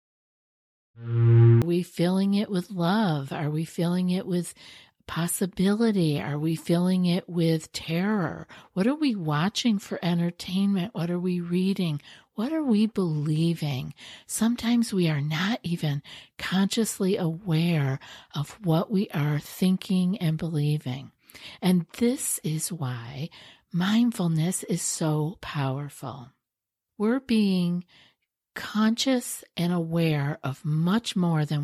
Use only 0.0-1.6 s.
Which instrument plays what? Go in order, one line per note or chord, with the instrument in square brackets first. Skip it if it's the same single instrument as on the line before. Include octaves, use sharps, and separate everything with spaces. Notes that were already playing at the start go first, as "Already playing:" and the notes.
[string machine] A#2